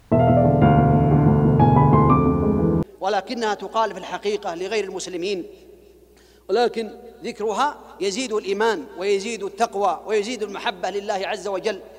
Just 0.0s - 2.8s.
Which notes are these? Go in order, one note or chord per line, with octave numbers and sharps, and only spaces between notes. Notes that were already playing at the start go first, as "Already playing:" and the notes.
E1 E5
F5
E1 E5
D5
D3
D2 F5
E1
E1
D3
D2
E1
E1 G#5
D3 B5
D2 C6
F2 D6
F2
G#3
E3